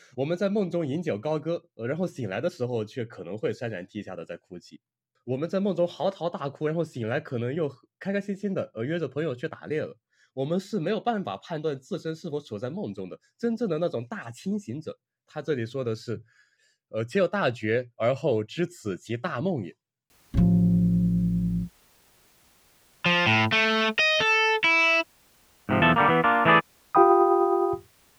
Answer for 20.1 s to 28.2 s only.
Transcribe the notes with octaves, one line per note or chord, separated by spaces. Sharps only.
A1 F3
F3
A2
A3
D#5
A4
E4
G#2 C3 F3
B1 E2 E3 F3 A4 E5
D3 G3 A#3
E3 B3
A#3 D4 F4
E3 A3 E4 F4 G#4 D5
F4 G4 F5 G5 B5 D#6